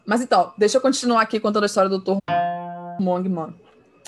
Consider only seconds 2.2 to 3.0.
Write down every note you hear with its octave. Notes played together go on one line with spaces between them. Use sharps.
F3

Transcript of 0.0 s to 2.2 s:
Mas então, deixa eu continuar aqui contando a história do Dr.